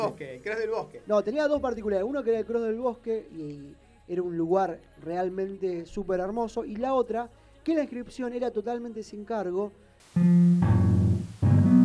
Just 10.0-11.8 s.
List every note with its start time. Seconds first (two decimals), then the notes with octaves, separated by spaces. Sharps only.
10.16 F3
10.61 A1 F#2 A#2 E3
11.42 G2 B2 D3 G#3
11.63 F#3 B3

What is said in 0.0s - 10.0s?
bosque, el cross del bosque. No, tenía dos particularidades. Uno que era el cross del bosque y era un lugar realmente súper hermoso. Y la otra, que la inscripción era totalmente sin cargo.